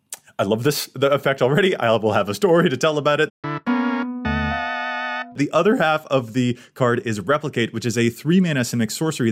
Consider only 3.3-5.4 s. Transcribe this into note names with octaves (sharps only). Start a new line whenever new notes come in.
D3 E4
A#3 B3 C#4
D#2 D3 A3 D#5 F#5 A5
F5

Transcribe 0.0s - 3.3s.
I love this the effect already. I will have a story to tell about it.